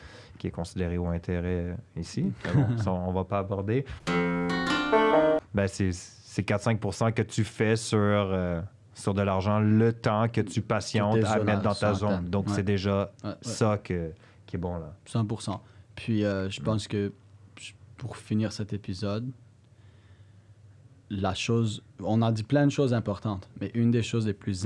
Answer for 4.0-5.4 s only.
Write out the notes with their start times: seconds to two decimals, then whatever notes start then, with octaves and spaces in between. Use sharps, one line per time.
4.07 F2
4.49 F#4
4.66 D4 F4
4.92 A3
5.13 D#3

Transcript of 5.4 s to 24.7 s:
ben, c'est c'est 4-5% que tu fais sur, euh, sur de l'argent le temps que tu patientes à mettre dans ta zone. Donc, Ouais. c'est déjà Ouais, ouais. ça que, qui est bon là. 100%. Puis euh, je pense que pour finir cet épisode, la chose, on a dit plein de choses importantes, mais une des choses les plus